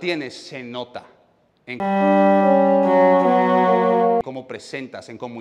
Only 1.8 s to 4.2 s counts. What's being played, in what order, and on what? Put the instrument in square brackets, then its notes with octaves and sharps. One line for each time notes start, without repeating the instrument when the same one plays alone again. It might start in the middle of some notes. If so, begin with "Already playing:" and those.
Already playing: [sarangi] G3
[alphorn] D4
C#4
[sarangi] F#3
[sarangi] F#3 [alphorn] B3
[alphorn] A#3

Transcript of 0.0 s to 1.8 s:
tienes se nota en